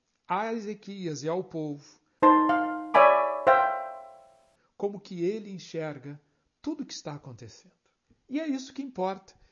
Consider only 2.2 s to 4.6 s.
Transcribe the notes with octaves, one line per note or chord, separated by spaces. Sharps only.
D#4 C5 A5 C6
F5
C#5 D5 E5 G#5 B5 D6
C5 E5 F5 G5